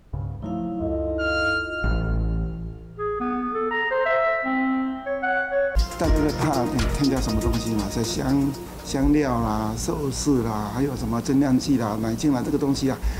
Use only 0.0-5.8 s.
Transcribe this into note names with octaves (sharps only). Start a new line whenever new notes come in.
C2 G2 C#3
F3 F#3 A3 D#4 E4 F5
C#2 F#2 F4 A4 D#5
F6
A1
G#4
B3
A4
A#5
C5
E5
C4
C#5
F#5
C#5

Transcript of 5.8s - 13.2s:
大家在怕添加什么东西嘛，在香香料啦、寿司啦，还有什么增量剂啦、奶精啦，这个东西啊。